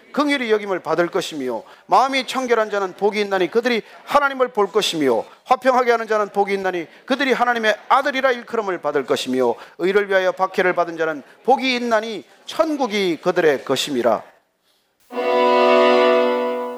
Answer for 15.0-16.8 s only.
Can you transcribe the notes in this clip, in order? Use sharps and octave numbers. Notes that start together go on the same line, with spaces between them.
B3 D4 F#4 E5 F5 B5